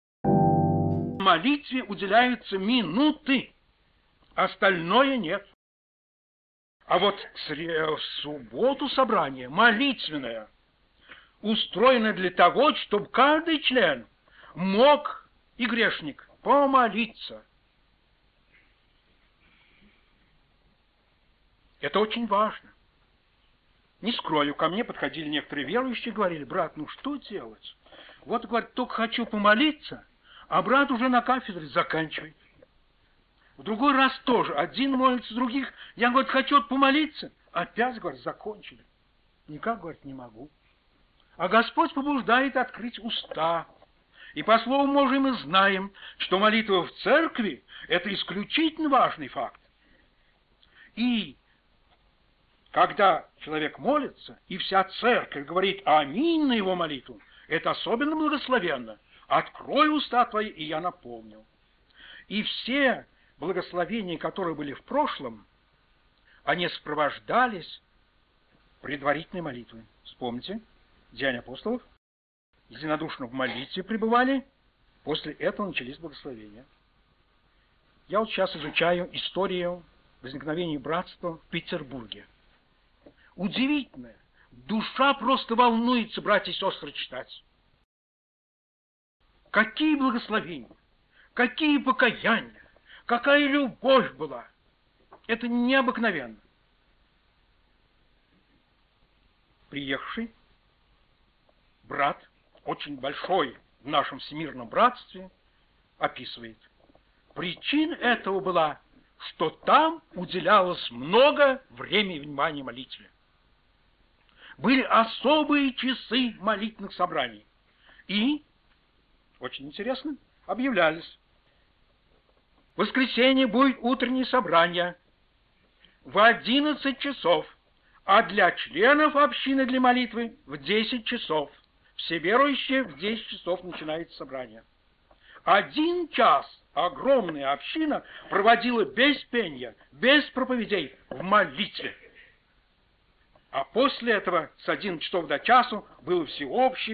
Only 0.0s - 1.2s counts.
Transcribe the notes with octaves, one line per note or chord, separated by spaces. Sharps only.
G1 G2 E3 G5